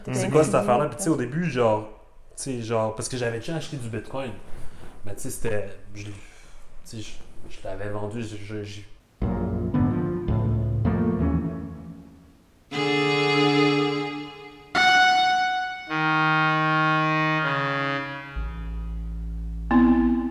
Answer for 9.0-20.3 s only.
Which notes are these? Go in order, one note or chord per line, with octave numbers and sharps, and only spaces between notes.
A#1 F#2 A#2
F1 G#2 D3 B3
F3
C#2 A2
F2 F3 A3 A#3
D#2 E3 F3 C#4
D3 G#4
F#5
D#3
C#3
A1
B3 C4 E4